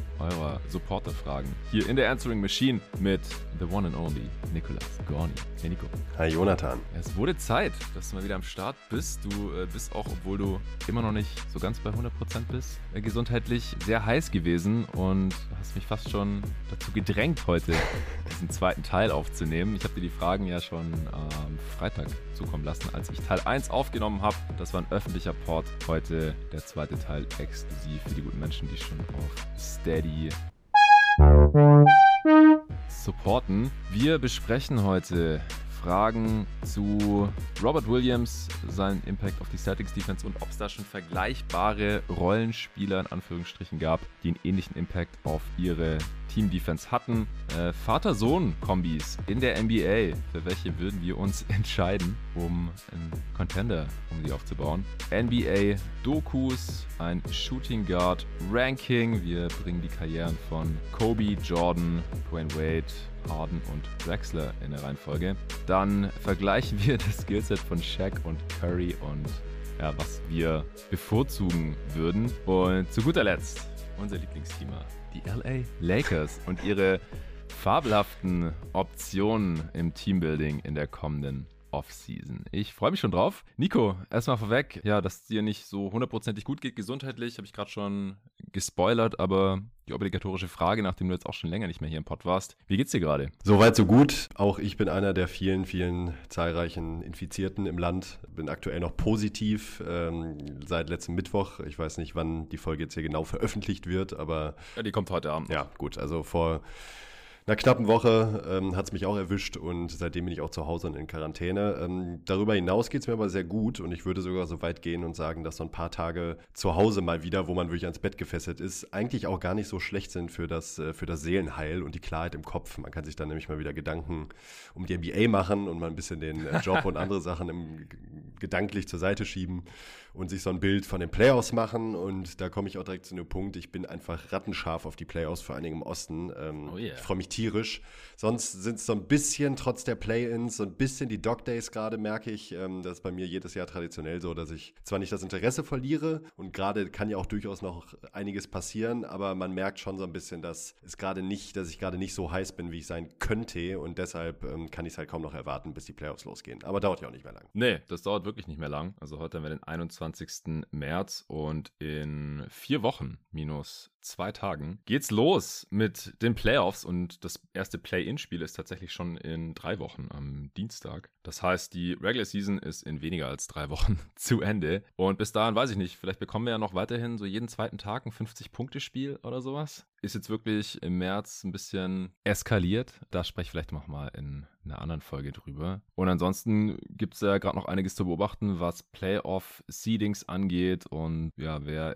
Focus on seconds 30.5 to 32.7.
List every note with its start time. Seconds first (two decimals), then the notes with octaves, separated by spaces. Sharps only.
30.74 G#5
31.18 D2
31.54 D3
31.86 G5
32.25 D#4